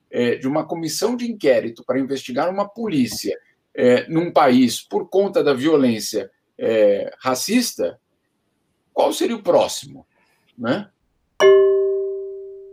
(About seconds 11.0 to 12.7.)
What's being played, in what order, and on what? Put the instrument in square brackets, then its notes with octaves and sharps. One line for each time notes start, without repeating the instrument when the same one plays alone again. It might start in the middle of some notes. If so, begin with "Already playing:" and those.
[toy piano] G4 D#5 C6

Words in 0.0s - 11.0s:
é, de uma comissão de inquérito para investigar uma polícia é, num país por conta da violência é, racista, qual seria o próximo? Né?